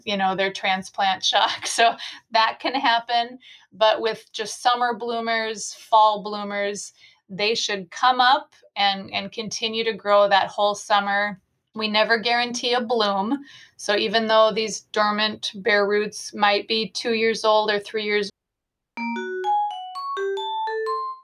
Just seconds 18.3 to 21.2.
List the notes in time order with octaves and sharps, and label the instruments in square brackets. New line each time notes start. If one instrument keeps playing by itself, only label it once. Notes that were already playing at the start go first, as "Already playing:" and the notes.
[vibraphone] A#3
F#4
G#5
F#5
C#6
G4
A5
A4
C6